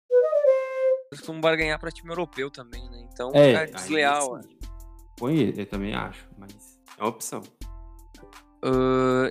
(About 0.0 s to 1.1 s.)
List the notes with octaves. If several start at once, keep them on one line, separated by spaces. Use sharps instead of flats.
B4
D#5
D5
C5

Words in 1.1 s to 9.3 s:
eles costumam barganhar pra time europeu também, né? Então, é, é desleal. Põe ele, eu também acho, mas é uma opção. Uh,